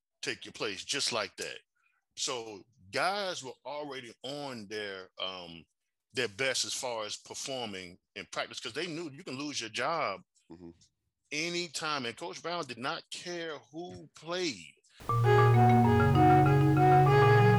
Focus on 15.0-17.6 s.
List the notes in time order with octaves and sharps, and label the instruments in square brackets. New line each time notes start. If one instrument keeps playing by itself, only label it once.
[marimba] A#2
[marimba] F#4 [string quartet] G#4
[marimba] A#2
[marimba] A#3 [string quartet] F#4
[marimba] A#3
[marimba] F#2 [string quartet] G#4
[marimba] C#3
[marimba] D#4 [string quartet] F#4
[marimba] C#3
[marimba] C#3 [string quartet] G#4
[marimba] D#4
[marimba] C#3 [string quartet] F#4
[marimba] C#3
[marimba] A#2 [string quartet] G#4
[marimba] A#2
F#3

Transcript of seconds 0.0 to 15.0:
take your place just like that. So guys were already on their um, their best as far as performing in practice because they knew you can lose your job mm-hmm. anytime. And Coach Brown did not care who played.